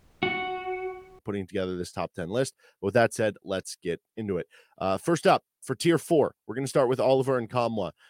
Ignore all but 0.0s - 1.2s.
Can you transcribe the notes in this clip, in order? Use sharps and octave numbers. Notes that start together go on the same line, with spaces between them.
F#4